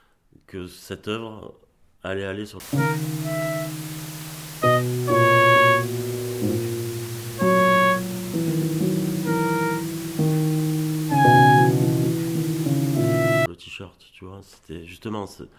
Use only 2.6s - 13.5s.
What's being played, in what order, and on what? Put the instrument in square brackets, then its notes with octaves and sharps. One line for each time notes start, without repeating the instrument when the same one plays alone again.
[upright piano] C#3
[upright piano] D#3 [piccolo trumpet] A#4
[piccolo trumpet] E5
[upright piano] B2 [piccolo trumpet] D#5
[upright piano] A#2 [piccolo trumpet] C#5
[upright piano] A#2
G#2
A#2
[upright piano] F#3 [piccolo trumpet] C#5
[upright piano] E3
D#3
E3
F#3
[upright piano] E3 [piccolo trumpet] A#4
[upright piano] D#3
[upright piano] C#3 [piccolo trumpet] G#5
[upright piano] B2
C#3
E3
E3
E3
D#3
C#3
[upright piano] A#2 [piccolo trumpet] E5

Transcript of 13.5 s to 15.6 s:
le t-shirt, tu vois. C'était justement,